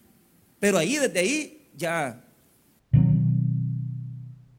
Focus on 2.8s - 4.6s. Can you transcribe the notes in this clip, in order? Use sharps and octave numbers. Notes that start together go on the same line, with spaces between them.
B2 D#3 F#3 C4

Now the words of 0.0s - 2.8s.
Pero ahí, desde ahí, ya